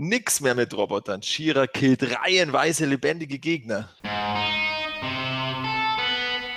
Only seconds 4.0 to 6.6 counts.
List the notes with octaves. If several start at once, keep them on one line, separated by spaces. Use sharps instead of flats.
G#2
D#4
C3
A4
B3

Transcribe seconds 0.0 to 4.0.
Nix mehr mit Robotern. Shira killt reihenweise lebendige Gegner.